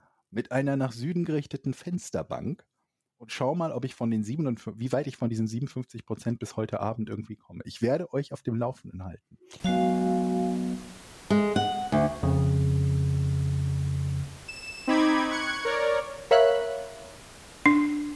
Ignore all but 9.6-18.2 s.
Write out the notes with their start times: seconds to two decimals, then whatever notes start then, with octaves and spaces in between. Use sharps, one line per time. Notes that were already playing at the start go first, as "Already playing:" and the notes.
9.64 F#3 G#3 B3 F#4 F5
11.30 G#3
11.56 F#5
11.92 D2
12.23 F2 C#3
14.48 E7
14.87 C4 D#4 B5 D6 G#6
15.31 C#6 F#6 G#6 C#7
15.65 A#4 C#5 D5
16.31 A#4 C#5 E5 F5 B5 F#6
17.66 D4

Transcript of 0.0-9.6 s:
mit einer nach Süden gerichteten Fensterbank und schau mal, ob ich von den 57, wie weit ich von diesen 57 Prozent bis heute Abend irgendwie komme. Ich werde euch auf dem Laufenden halten.